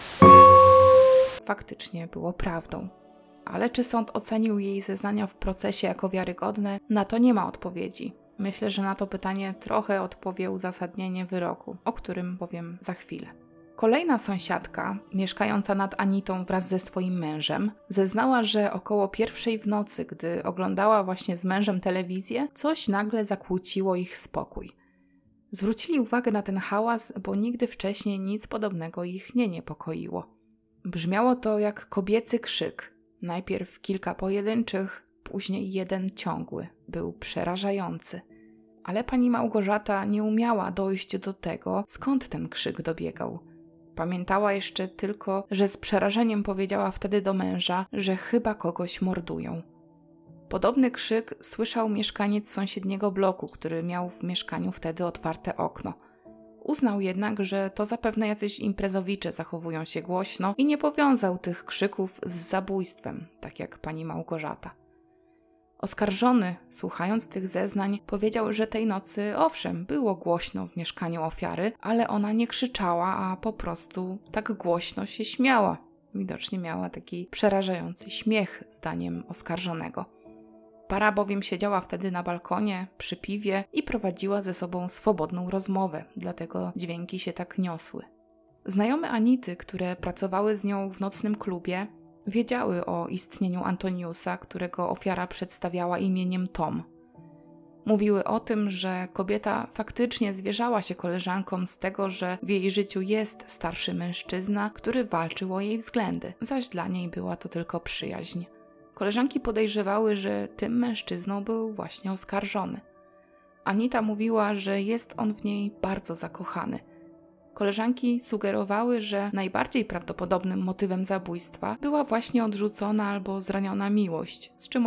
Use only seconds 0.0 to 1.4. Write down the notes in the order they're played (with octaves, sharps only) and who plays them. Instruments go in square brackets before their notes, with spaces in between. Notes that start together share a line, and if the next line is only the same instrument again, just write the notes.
[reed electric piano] F#2 C#6 [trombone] C5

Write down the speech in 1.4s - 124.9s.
faktycznie było prawdą. Ale czy sąd ocenił jej zeznania w procesie jako wiarygodne? Na to nie ma odpowiedzi. Myślę, że na to pytanie trochę odpowie uzasadnienie wyroku, o którym powiem za chwilę. Kolejna sąsiadka, mieszkająca nad Anitą wraz ze swoim mężem, zeznała, że około pierwszej w nocy, gdy oglądała właśnie z mężem telewizję, coś nagle zakłóciło ich spokój. Zwrócili uwagę na ten hałas, bo nigdy wcześniej nic podobnego ich nie niepokoiło. Brzmiało to jak kobiecy krzyk. Najpierw kilka pojedynczych, później jeden ciągły. Był przerażający. Ale pani Małgorzata nie umiała dojść do tego, skąd ten krzyk dobiegał. Pamiętała jeszcze tylko, że z przerażeniem powiedziała wtedy do męża, że chyba kogoś mordują. Podobny krzyk słyszał mieszkaniec sąsiedniego bloku, który miał w mieszkaniu wtedy otwarte okno. Uznał jednak, że to zapewne jacyś imprezowicze zachowują się głośno i nie powiązał tych krzyków z zabójstwem, tak jak pani Małgorzata. Oskarżony, słuchając tych zeznań, powiedział, że tej nocy owszem, było głośno w mieszkaniu ofiary, ale ona nie krzyczała, a po prostu tak głośno się śmiała. Widocznie miała taki przerażający śmiech, zdaniem oskarżonego. Para bowiem siedziała wtedy na balkonie przy piwie i prowadziła ze sobą swobodną rozmowę, dlatego dźwięki się tak niosły. Znajome Anity, które pracowały z nią w nocnym klubie, Wiedziały o istnieniu Antoniusa, którego ofiara przedstawiała imieniem Tom. Mówiły o tym, że kobieta faktycznie zwierzała się koleżankom z tego, że w jej życiu jest starszy mężczyzna, który walczył o jej względy, zaś dla niej była to tylko przyjaźń. Koleżanki podejrzewały, że tym mężczyzną był właśnie oskarżony. Anita mówiła, że jest on w niej bardzo zakochany– Koleżanki sugerowały, że najbardziej prawdopodobnym motywem zabójstwa była właśnie odrzucona albo zraniona miłość, z czym